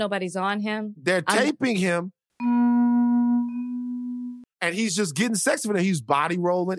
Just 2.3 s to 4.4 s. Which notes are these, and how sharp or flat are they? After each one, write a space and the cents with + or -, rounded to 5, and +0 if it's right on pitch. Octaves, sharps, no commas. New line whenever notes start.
B3 -45
B3 -5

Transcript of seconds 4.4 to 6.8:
and he's just getting sexy with him. He's body rolling.